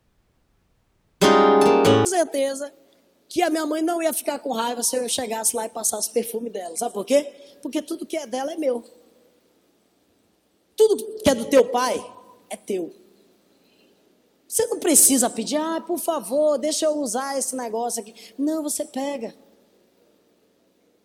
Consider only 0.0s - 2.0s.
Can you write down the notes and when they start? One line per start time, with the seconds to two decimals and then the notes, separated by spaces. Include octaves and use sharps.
1.21 G3 G#3 C#4 D#4 F4 F#4
1.61 A#3 A5
1.85 A2 C#4 F#5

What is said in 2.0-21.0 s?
certeza que a minha mãe não ia ficar com raiva se eu chegasse lá e passasse perfume dela. Sabe por quê? Porque tudo que é dela é meu. Tudo que é do teu pai é teu. Você não precisa pedir, ah, por favor, deixa eu usar esse negócio aqui. Não, você pega.